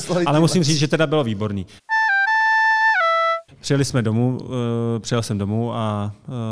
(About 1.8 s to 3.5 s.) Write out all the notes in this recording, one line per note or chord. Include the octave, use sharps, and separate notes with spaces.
A5
G5
A5
F#5
E5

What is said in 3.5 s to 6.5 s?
Přijeli jsme domů, uh, přijel jsem domů a uh,